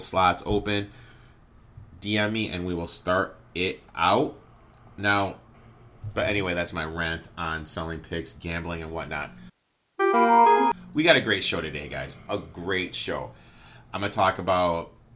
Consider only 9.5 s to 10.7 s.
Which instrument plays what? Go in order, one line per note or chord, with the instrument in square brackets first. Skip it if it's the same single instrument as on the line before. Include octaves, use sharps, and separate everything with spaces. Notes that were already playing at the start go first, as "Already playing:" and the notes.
[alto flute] F4 [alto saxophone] G4
[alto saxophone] A#3 [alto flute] B5
[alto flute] A#5
[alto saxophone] G#4
[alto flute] C4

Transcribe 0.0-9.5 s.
slots open. DM me and we will start it out. Now, but anyway, that's my rant on selling picks, gambling, and whatnot.